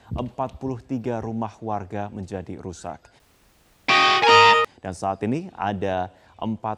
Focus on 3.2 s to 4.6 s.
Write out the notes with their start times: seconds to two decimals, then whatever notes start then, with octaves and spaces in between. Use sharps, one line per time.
3.90 F#4 D#5 G5
4.24 A#4 D#5 G#5 A#5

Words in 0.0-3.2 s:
43 rumah warga menjadi rusak.